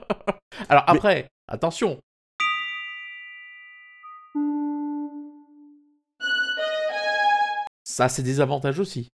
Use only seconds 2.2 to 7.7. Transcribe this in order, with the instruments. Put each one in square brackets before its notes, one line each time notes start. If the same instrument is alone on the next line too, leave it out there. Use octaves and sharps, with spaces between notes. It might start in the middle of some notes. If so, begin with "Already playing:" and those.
[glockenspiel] D#6 B6 D7 F7
[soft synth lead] D4
[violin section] F#6
D#5
G#5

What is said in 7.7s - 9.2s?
ça c'est des avantages aussi.